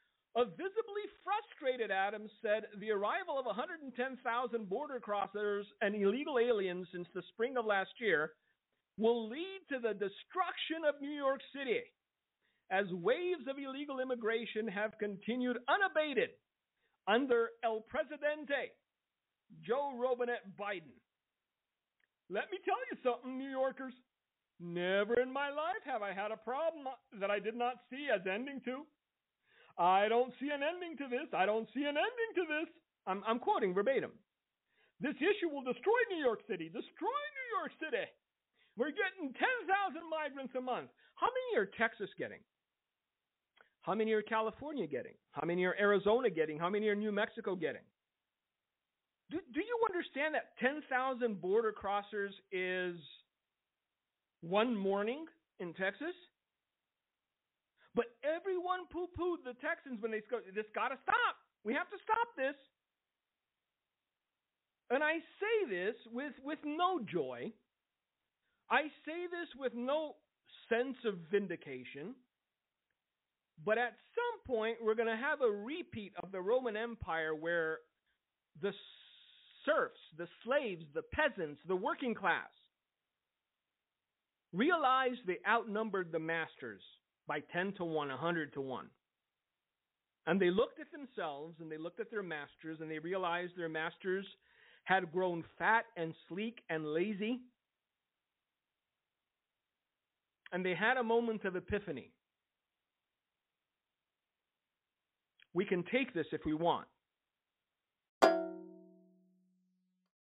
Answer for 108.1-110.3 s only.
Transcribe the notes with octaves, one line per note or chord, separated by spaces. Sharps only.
F#3 E4 F5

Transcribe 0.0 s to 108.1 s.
a visibly frustrated Adams said the arrival of 110,000 border crossers and illegal aliens since the spring of last year will lead to the destruction of New York City as waves of illegal immigration have continued unabated under El Presidente, Joe Robinette Biden. Let me tell you something, New Yorkers. Never in my life have I had a problem that I did not see as ending to. I don't see an ending to this. I don't see an ending to this. I'm, I'm quoting verbatim. This issue will destroy New York City. Destroy New York City. We're getting 10,000 migrants a month. How many are Texas getting? How many are California getting? How many are Arizona getting? How many are New Mexico getting? Do, do you understand that 10,000 border crossers is one morning in Texas? But everyone poo-pooed the Texans when they go, this got to stop. We have to stop this. And I say this with, with no joy I say this with no sense of vindication, but at some point we're going to have a repeat of the Roman Empire where the serfs, the slaves, the peasants, the working class realized they outnumbered the masters by 10 to 1, 100 to 1. And they looked at themselves and they looked at their masters and they realized their masters had grown fat and sleek and lazy and they had a moment of epiphany. We can take this if we want.